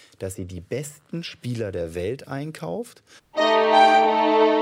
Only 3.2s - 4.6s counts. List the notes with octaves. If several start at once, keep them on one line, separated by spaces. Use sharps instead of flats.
A3 D#4 G4 D#5
G5
A3 D#4 A4